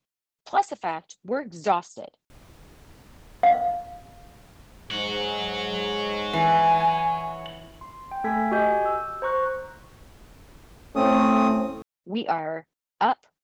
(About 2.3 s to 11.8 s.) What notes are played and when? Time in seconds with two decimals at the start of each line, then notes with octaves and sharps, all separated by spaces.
3.43 F5
4.91 G#2 C#5 F#5
6.33 E3 E4 G#5
7.81 C6
8.12 G5
8.24 A3 A4 G#5 G#6 B6
8.52 F#4 G4 D#5 G#5 G6
8.85 E6
9.22 C5 A#5 C#6 F#6
10.96 A2 A3 C4 C#4 D#6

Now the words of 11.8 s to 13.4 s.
We are up